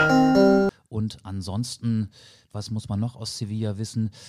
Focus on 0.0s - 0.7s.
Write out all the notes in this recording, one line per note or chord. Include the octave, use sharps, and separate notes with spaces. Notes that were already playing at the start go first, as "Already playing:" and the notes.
Already playing: D#3 F6
C4
G3